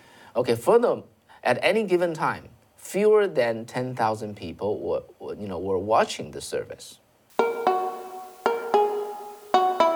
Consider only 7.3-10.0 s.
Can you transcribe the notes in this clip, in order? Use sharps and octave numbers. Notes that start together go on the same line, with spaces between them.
A#4
F#4
A#4
G#4
F#4
E4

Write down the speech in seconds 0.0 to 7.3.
Okay, further, at any given time, fewer than 10,000 people were, you know, were watching the service,